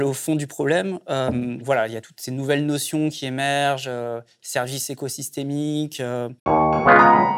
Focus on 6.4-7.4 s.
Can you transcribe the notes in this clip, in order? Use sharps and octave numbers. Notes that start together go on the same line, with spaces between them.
D#2 C#6
C#6
C#3 G#3 B3 F4
A#5
B5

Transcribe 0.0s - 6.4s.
au fond du problème, voilà, il y a toutes ces nouvelles notions qui émergent, services écosystémiques,